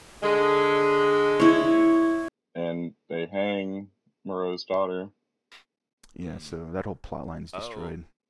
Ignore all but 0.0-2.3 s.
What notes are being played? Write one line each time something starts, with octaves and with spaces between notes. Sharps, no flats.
D3 G#3
E4 C#5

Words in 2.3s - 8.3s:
and they hang Moreau's daughter. Yeah, so that whole plot line's Oh. destroyed.